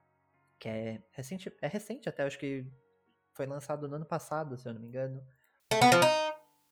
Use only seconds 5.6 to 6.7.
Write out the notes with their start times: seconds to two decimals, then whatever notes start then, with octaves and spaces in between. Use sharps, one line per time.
5.71 A3
5.82 B3
5.92 F3
6.02 D#4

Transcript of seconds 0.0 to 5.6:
que é recente, é recente até, acho que foi lançado no ano passado, se eu não me engano.